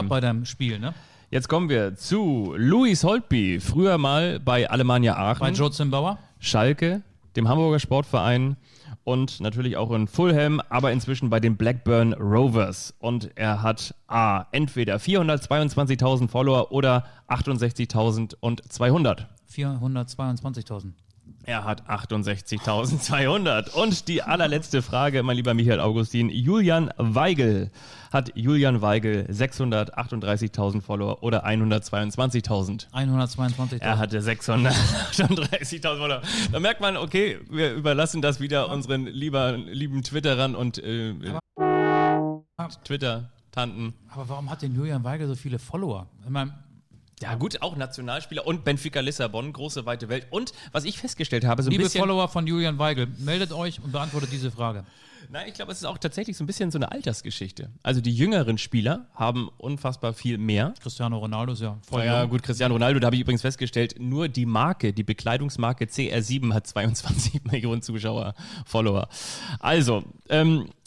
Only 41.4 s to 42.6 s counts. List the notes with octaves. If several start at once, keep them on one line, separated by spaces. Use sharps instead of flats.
D#3 F#4 G#4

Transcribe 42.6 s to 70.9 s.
Twitter-Tanten. Aber warum hat denn Julian Weigel so viele Follower? Ich meine, Ja gut, auch Nationalspieler und Benfica Lissabon, große weite Welt. Und was ich festgestellt habe, so ein liebe bisschen... Follower von Julian Weigel, meldet euch und beantwortet diese Frage. Nein, ich glaube, es ist auch tatsächlich so ein bisschen so eine Altersgeschichte. Also die jüngeren Spieler haben unfassbar viel mehr. Cristiano Ronaldo ist ja voll Ja, jung. gut, Cristiano Ronaldo, da habe ich übrigens festgestellt, nur die Marke, die Bekleidungsmarke CR7 hat 22 Millionen Zuschauer, Follower. Also, ähm,